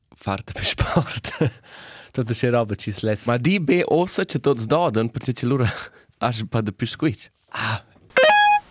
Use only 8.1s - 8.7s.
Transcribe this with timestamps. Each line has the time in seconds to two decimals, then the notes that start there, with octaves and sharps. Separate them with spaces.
8.18 C5
8.24 D#5
8.29 G#5